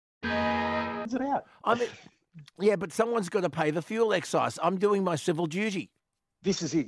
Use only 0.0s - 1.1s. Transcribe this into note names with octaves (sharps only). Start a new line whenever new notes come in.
F2 A#3 G#4 B4 D#5 A#5 G6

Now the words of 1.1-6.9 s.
Evens it out. I mean, yeah, but someone's got to pay the fuel excise. I'm doing my civil duty this is it.